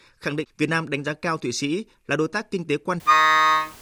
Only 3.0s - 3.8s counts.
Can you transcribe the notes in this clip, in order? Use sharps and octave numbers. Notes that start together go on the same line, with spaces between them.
D#3 D#6